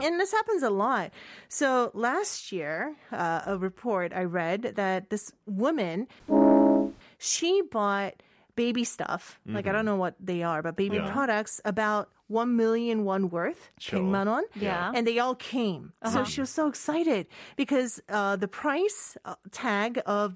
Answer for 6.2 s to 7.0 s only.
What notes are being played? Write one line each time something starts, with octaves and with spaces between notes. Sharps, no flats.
G#3 C#4 D#4 E4